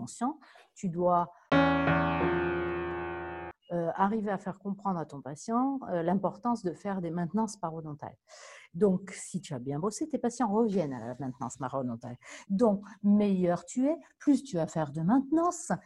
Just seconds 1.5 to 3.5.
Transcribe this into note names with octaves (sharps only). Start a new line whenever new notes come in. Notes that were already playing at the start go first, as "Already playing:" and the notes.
E2 C#4
E2
F3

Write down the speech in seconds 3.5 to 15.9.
euh, arriver à faire comprendre à ton patient euh, l'importance de faire des maintenances parodontales. Donc, si tu as bien bossé, tes patients reviennent à la maintenance parodontale. Donc, meilleur tu es, plus tu vas faire de maintenance.